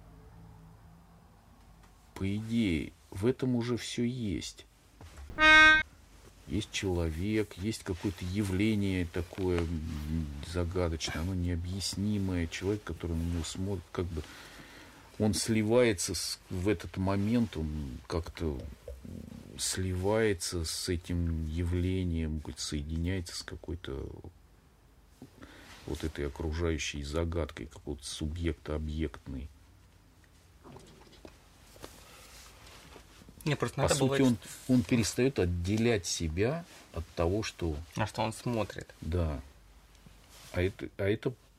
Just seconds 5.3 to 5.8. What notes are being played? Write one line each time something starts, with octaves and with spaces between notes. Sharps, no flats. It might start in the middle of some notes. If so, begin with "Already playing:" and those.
D#4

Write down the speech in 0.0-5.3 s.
По идее, в этом уже все есть.